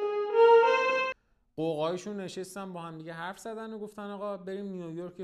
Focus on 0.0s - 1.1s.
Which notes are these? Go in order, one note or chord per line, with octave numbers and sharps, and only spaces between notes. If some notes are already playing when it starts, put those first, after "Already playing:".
Already playing: G#4
A#4
C5